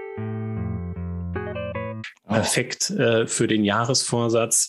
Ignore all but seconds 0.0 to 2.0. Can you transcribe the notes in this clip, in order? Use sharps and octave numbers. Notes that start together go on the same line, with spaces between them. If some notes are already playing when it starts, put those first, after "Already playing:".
Already playing: G4 A4
A2
F2
F2
A2 F#4 G#4
D#5
C5 D5
A2 B4 C#5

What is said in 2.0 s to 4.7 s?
oh. perfekt äh, für den Jahresvorsatz.